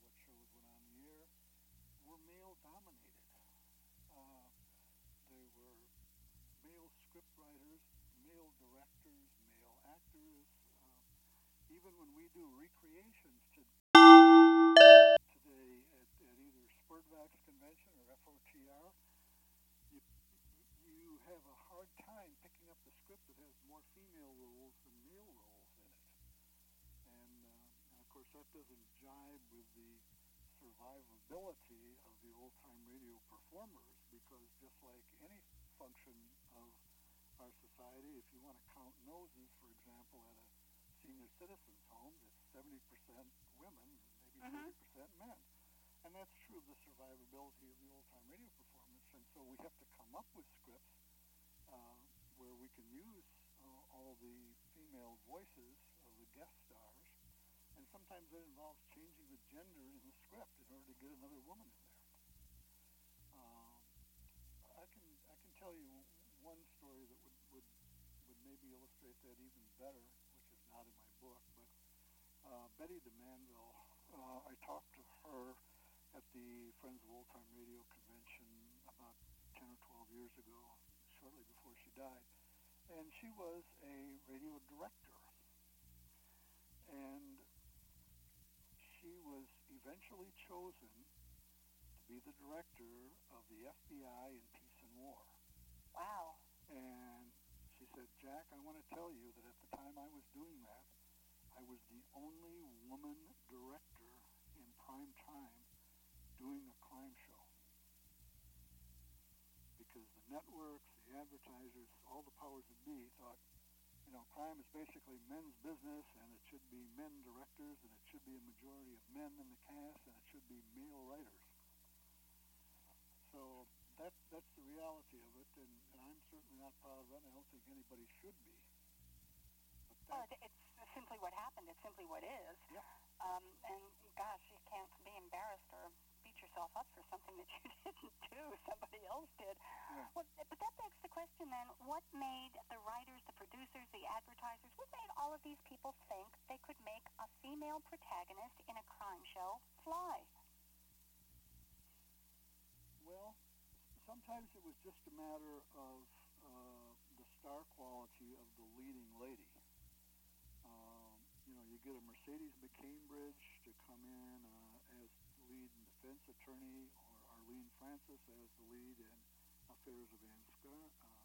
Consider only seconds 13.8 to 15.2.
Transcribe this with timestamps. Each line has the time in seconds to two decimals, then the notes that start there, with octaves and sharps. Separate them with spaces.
13.95 E4 G5 D6
14.77 D5 E5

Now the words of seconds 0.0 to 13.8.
what shows went on the air, were male dominated. Uh, they were male scriptwriters, male directors, male actors. Uh, even when we do recreations to,